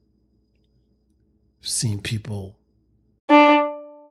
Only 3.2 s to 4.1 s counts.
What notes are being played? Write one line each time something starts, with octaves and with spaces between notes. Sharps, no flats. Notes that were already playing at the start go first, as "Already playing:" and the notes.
D4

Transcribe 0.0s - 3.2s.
I've seen people